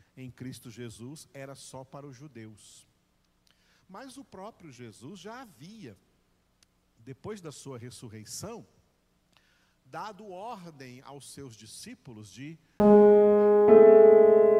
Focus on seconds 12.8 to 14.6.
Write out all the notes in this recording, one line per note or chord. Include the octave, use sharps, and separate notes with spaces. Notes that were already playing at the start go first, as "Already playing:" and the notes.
Already playing: G#3
A3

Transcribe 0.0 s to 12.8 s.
em Cristo Jesus era só para os judeus. Mas o próprio Jesus já havia, depois da sua ressurreição, dado ordem aos seus discípulos de